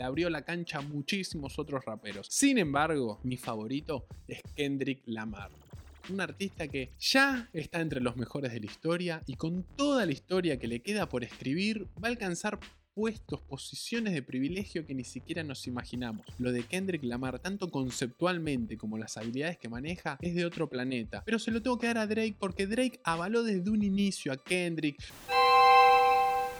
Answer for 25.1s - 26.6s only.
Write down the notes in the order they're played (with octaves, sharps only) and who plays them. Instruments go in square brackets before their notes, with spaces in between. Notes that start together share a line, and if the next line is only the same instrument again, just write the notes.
[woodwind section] B4 G5 [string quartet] C6 E6